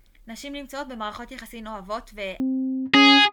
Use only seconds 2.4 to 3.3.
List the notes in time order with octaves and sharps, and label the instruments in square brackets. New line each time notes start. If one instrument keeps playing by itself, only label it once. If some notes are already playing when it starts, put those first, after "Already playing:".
Already playing: [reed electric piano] C4
[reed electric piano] C#4 [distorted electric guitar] G#4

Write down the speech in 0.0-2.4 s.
נשים נמצאות במערכות יחסים אוהבות